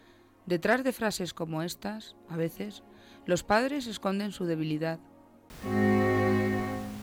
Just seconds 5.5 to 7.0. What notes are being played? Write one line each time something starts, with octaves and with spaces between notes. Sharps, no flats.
G#2 G#3 C4 F#4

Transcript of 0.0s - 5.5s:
Detrás de frases como estas, a veces, los padres esconden su debilidad.